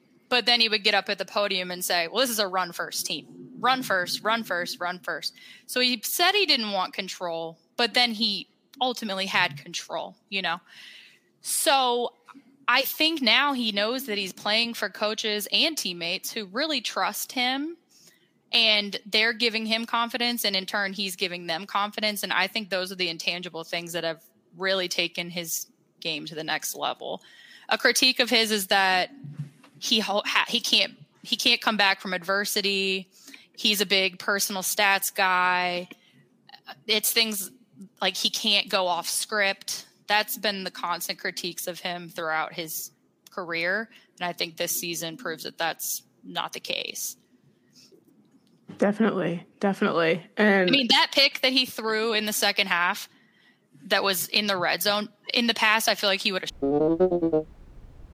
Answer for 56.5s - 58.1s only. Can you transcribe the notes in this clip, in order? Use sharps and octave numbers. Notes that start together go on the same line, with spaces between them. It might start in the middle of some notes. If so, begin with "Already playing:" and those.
C#3
D3
D#3
E3
F#3
F3
E3
D#3